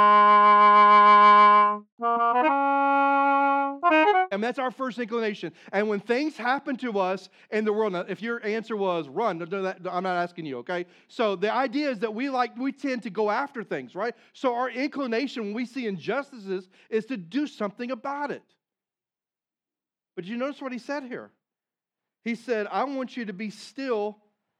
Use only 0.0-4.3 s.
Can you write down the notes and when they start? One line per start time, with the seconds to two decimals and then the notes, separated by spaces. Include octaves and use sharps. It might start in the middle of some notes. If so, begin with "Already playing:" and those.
Already playing: G#3
2.02 A#3
2.17 A#3
2.33 B3
2.42 D#4
2.49 C#4
3.83 F4
3.90 D#4
4.05 G#4
4.13 F#4